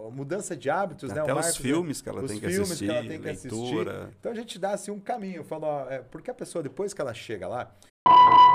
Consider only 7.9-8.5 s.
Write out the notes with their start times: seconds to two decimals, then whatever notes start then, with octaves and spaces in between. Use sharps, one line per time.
8.06 B5
8.27 B5